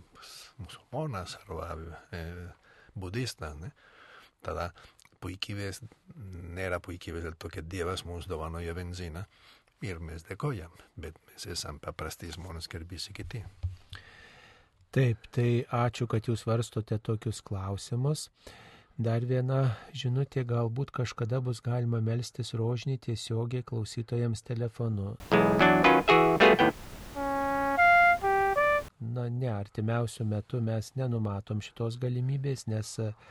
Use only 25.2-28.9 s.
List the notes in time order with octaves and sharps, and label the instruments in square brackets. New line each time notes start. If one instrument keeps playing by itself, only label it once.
[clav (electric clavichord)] B1 E2 G#3
E2 F#3 D4
D#3 F#3 C#4 F4 B4
E3 F#4 G#4 E5
G3 A3 B3 F4 F#4 G#4
D#2 A2 B3 G5
[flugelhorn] C#4
F5
G4
D5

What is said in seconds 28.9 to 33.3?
Na ne, artimiausių metų mes nenumatom šitos galimybės, nes